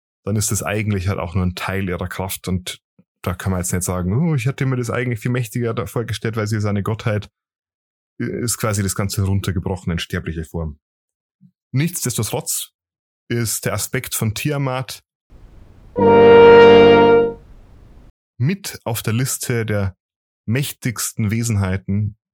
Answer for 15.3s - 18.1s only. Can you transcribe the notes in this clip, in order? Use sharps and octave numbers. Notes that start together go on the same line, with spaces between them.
G1 G2 A#3 A#4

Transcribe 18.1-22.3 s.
mit auf der Liste der mächtigsten Wesenheiten,